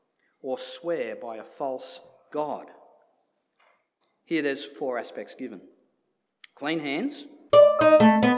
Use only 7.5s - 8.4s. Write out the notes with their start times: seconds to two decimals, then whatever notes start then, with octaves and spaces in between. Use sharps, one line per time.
7.53 D5
7.81 D#4
8.00 A3
8.23 B3